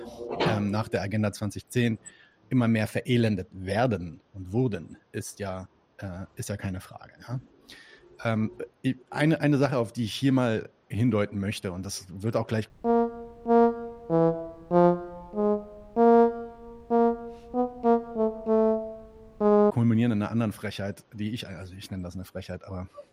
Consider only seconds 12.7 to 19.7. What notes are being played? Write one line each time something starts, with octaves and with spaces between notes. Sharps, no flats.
A#3
A#3
E3
F3
G#3
A#3
A#3
B3
A#3
A3
A3
G#3